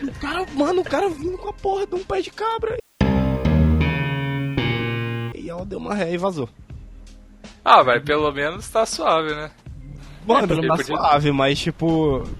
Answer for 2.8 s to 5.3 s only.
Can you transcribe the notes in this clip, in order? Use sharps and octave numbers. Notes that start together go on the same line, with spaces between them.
C2
D#2
C#3
A#2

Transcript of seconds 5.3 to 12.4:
E ela deu uma ré e vazou. Ah, vai, pelo menos tá suave, né? Mano, porque tá podia- suave, mas tipo.